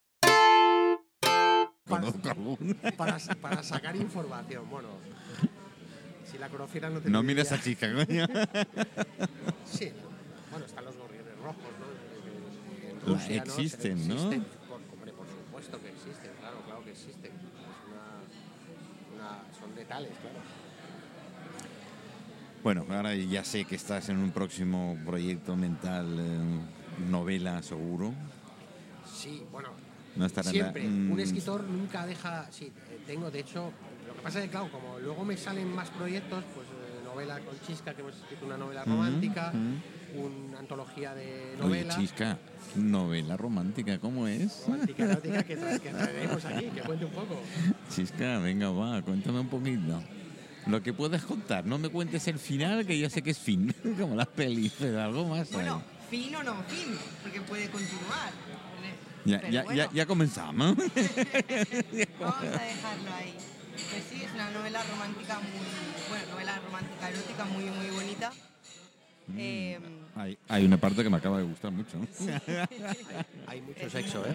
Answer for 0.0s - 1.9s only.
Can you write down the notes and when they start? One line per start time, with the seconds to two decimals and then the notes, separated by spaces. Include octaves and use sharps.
0.23 F4 A4
1.23 F3 A4